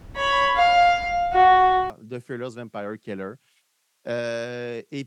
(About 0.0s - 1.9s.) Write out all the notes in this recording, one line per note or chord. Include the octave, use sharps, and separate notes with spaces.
C#5 B5
F5
F#4